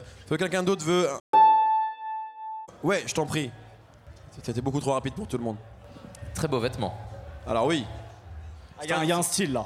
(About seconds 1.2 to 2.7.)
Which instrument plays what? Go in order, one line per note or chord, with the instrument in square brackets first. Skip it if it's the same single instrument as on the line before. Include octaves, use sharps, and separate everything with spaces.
[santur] A5